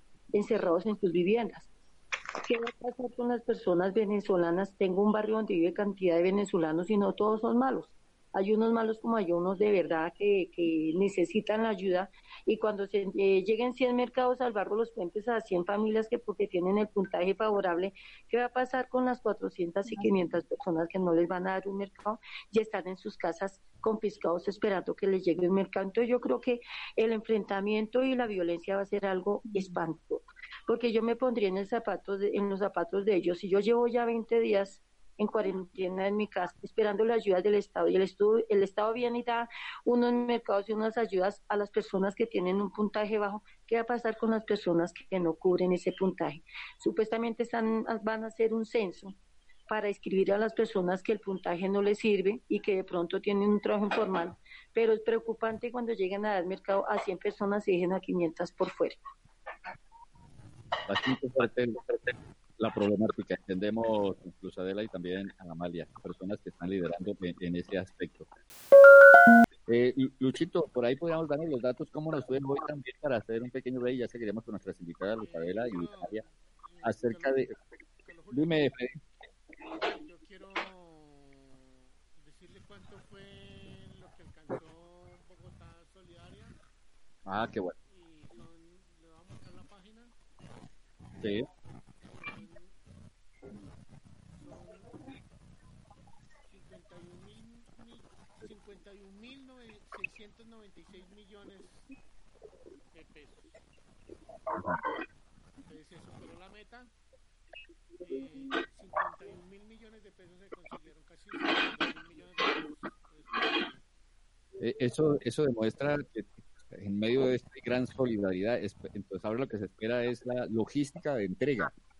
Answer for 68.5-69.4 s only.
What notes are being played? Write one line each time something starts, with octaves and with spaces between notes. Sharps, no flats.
C#5
F6
F#6
F5
A#3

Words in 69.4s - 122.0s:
Eh, Luchito, por ahí podríamos darnos los datos, cómo nos fue hoy también para hacer un pequeño rey, ya seguiremos con nuestras invitadas, Adela y Amalia, acerca de... Dime, Yo quiero decirle cuánto fue lo que alcanzó Bogotá Solidaria. Ah, qué bueno. Y le vamos a la página. Sí. 696 millones de pesos. Entonces se superó la meta. Eh, 51 mil millones de pesos se consiguieron, casi 50 mil millones de pesos. Eh, eso, eso demuestra que en medio de esta gran solidaridad, entonces ahora lo que se espera es la logística de entrega.